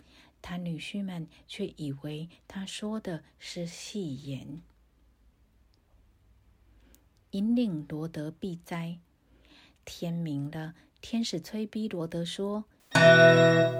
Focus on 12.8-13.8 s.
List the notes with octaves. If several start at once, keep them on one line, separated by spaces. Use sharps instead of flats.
B2 E3 E5 A#6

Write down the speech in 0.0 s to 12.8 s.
他女婿们却以为他说的是戏言，引领罗德避灾。天明了，天使催逼罗德说